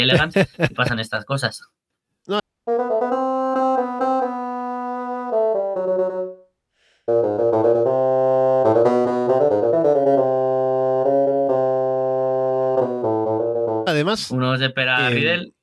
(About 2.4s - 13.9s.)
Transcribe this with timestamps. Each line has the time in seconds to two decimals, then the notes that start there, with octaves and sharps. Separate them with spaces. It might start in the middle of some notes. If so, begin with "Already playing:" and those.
2.67 A#3
2.79 B3
2.90 A3
3.01 B3
3.12 C4
3.55 C4
3.77 B3
4.00 C4
4.22 B3
5.32 A3
5.54 G3
5.76 F#3
5.87 F#3
5.98 F#3
6.09 F#3
7.08 A#2
7.23 G#2
7.38 A#2
7.52 A2
7.64 A#2
7.74 A#2
7.85 C3
8.64 A2
8.75 A#2
8.85 B2
9.07 B2
9.29 C3
9.40 D3
9.50 G#2
9.62 A#2
9.73 E3
9.84 D3
9.95 C#3
10.06 C#3
10.17 C3
11.05 C#3
11.27 C#3
11.49 C3
12.77 C3
12.81 B2
13.03 A2
13.25 A2
13.39 A#2
13.55 A#2
13.67 A2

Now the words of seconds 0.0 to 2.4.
Elegance y pasan estas cosas. No,